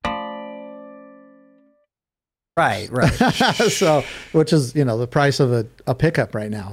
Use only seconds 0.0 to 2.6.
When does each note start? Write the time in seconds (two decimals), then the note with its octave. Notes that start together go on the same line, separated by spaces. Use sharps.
0.05 F3 A3 C#4 D5 B5